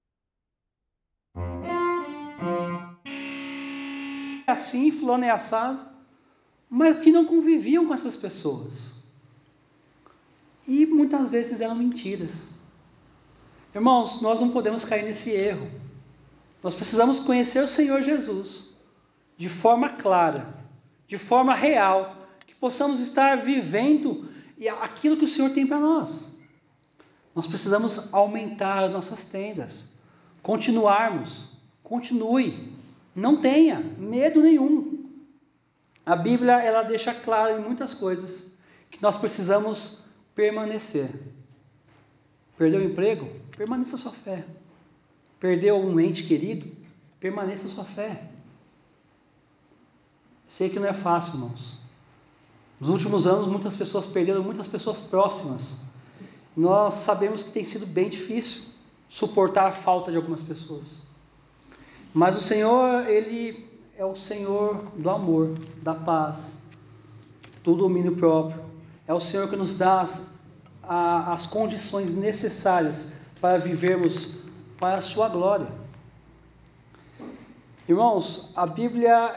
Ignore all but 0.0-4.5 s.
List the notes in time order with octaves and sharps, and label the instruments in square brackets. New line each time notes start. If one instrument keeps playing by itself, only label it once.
[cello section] F2
F4
D4
F3
[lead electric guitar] C#4 D#4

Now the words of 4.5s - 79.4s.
assim, fulano é assado, mas que não conviviam com essas pessoas. E muitas vezes eram mentiras. Irmãos, nós não podemos cair nesse erro. Nós precisamos conhecer o Senhor Jesus de forma clara, de forma real, que possamos estar vivendo aquilo que o Senhor tem para nós. Nós precisamos aumentar as nossas tendas, continuarmos, continue, não tenha medo nenhum. A Bíblia ela deixa claro em muitas coisas que nós precisamos permanecer. Perdeu o emprego? Permaneça sua fé. Perdeu um ente querido? Permaneça sua fé. Sei que não é fácil, irmãos. Nos últimos anos, muitas pessoas perderam muitas pessoas próximas nós sabemos que tem sido bem difícil suportar a falta de algumas pessoas. Mas o Senhor, Ele é o Senhor do amor, da paz, do domínio próprio. É o Senhor que nos dá as, a, as condições necessárias para vivermos para a Sua glória. Irmãos, a Bíblia